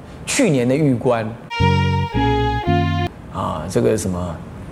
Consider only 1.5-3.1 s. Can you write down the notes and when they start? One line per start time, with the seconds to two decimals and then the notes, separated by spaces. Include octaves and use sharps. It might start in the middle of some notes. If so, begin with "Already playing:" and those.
Already playing: A#4
1.60 F#2 C#3 F#3
2.14 B1 A#2 F#3 C#4 G#4
2.67 F#2 D#3 A#3 C#4 F4